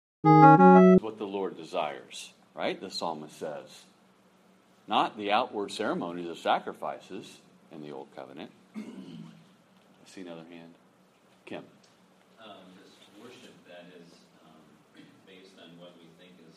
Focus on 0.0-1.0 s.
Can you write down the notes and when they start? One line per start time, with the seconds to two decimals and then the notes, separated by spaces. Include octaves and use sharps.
0.24 D#3 G#4
0.42 C#4
0.58 F#3 C#4
0.75 E5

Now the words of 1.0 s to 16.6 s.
what the Lord desires, right? The psalmist says. Not the outward ceremonies of sacrifices in the old covenant. I see another hand. Kim. um, this worship that is um, based on what we think is,